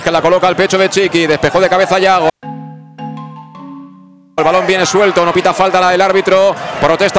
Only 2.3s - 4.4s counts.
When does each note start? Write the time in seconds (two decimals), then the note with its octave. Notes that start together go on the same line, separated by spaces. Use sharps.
2.43 D#3 A3 C4 G#5
2.98 D#3 A3 C4 G#5
3.17 C6
3.36 A5
3.55 F#3 C#4 C6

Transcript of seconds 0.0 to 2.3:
que la coloca al pecho de Chiqui. Despejó de cabeza Yago.